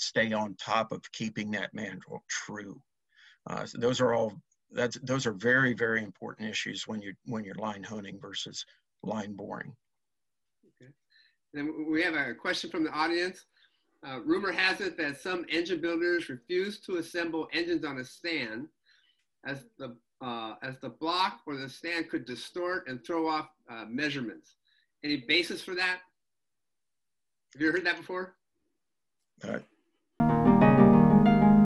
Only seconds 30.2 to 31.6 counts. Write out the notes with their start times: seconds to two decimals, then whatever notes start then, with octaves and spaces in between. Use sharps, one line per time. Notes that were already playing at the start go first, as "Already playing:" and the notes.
Already playing: D#3 A#3 F5
30.29 A#2
30.45 G3 A#3
30.61 C#3 D#5
30.78 G3 A#3
30.93 D#3
31.10 G#3
31.25 D#3 F5
31.41 G#3